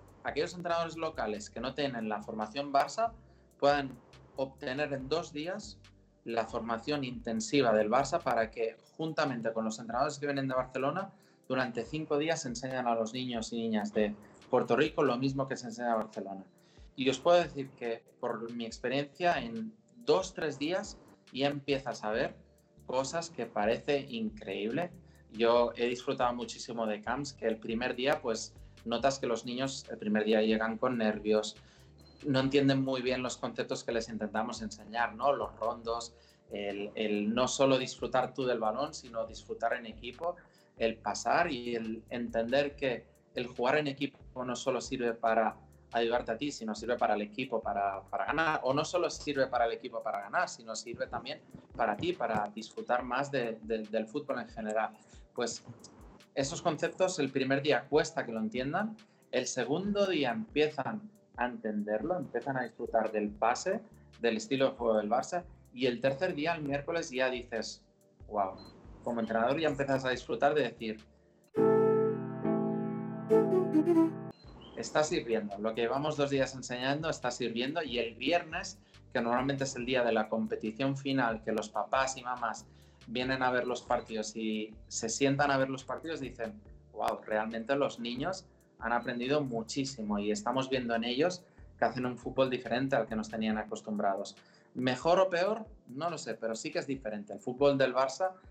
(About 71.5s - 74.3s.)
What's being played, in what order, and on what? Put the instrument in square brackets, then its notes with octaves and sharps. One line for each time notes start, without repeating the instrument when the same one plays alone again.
[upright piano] C3 E3 A3 [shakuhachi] A4
[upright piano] C3 E3 A3
[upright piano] C3 E3 A3 [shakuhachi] A4
[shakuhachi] F#4
D#4
F4
E4